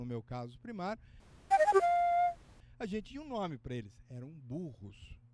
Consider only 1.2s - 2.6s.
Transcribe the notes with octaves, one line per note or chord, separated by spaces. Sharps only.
G5
D#5
G#5
G4
F5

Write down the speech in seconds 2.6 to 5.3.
a gente tinha um nome para eles, eram burros.